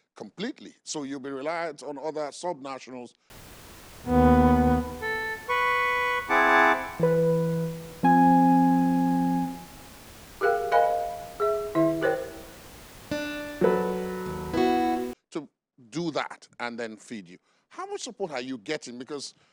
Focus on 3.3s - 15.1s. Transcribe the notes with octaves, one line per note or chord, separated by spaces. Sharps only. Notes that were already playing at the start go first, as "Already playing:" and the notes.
D#2 B3
A4
B4 C#6
C4 E4 G#4 F#5 A5 D6
E3 B4
F3 C4 G#5
G4 G#4 A#4 F5 G5
A#4 C5 D#5 F5 G#5 B5
G#4 E5
D#3 E4 E5
G4 A#4 C5 C#5 G5
D4
F#3 A4 B4
D#2
B3 E4 F#4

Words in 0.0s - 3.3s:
completely. So you'll be reliant on other subnationals